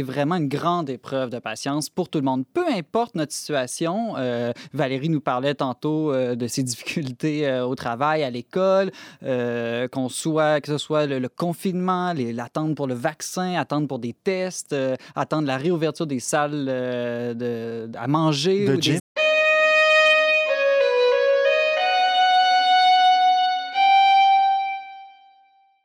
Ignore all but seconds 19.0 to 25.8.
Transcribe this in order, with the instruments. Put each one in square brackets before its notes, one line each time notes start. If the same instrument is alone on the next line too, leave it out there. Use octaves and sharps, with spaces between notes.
[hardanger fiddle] D#5
C#5
B4
C#5
D#5
F#5
G5